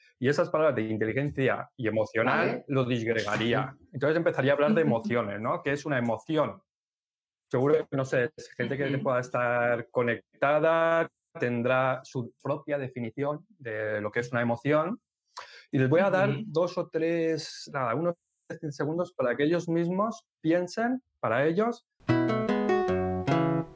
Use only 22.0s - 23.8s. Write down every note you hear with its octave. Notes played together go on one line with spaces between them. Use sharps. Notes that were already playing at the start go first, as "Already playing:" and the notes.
B2 E4
A3
G#3 B3
F#4
F#2
C#3 E3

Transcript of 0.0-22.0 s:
y esas palabras de inteligencia y emocional lo disgregaría. Entonces empezaría a hablar de emociones, ¿no? ¿Qué es una emoción? Seguro que, no sé, gente que pueda estar conectada tendrá su propia definición de lo que es una emoción. Y les voy a dar dos o tres, nada, unos segundos para que ellos mismos piensen, para ellos,